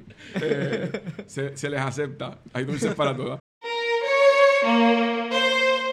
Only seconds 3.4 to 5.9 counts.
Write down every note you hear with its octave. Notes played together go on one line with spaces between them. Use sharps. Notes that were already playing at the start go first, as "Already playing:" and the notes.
A#4
C#5
A#3
C5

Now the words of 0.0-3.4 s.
Eh, se, se les acepta. Hay dulces para todas.